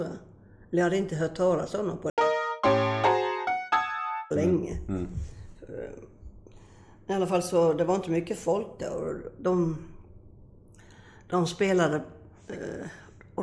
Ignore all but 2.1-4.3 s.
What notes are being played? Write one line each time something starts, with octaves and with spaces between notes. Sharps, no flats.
A#4 D#5
A2 C#4 G4 C#5 C6
F#4 G#4 C5 A5 A#5
F#5
F#5 A5 D#6 E6 G#6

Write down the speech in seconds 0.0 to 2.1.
jag. Eller jag hade inte hört talas om dem på